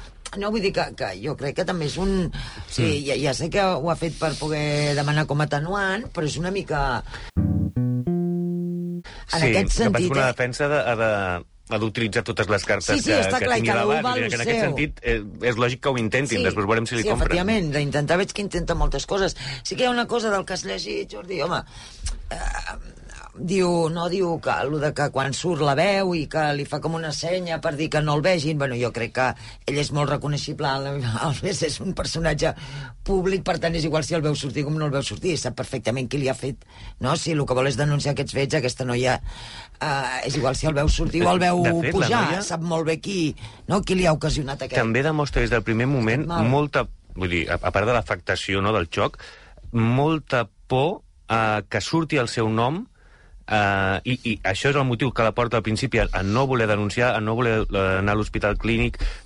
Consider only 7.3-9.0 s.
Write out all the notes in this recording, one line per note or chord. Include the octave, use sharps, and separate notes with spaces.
F2 G#2 D3
B2
F3